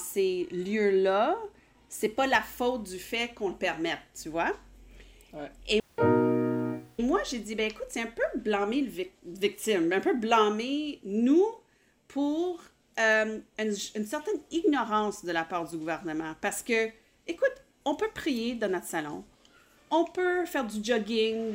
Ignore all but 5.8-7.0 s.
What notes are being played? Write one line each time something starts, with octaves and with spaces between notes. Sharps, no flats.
B2 D#4 A#4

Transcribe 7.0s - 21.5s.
moi, j'ai dit, ben écoute, c'est un peu blâmer le victime, un peu blâmer nous pour euh, une, une certaine ignorance de la part du gouvernement. Parce que Écoute, on peut prier dans notre salon. On peut faire du jogging